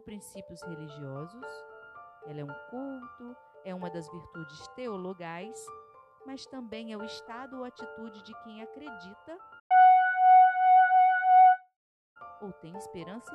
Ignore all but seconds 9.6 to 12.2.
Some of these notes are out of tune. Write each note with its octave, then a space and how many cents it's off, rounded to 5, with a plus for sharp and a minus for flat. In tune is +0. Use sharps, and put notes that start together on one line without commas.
F#5 +0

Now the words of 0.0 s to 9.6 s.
princípios religiosos. Ela é um culto, é uma das virtudes teologais, mas também é o estado ou atitude de quem acredita